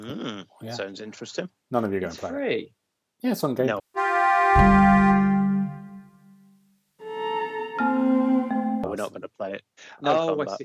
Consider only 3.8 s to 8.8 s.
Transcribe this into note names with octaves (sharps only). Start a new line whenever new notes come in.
F4 G4
D3 G3
A4 A#5
A#3 C4 F6
A3